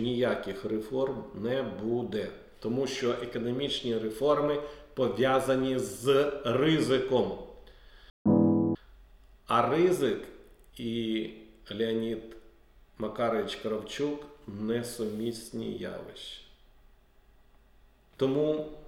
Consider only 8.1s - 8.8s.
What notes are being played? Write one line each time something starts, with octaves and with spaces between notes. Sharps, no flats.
G#2 E3 B3 D4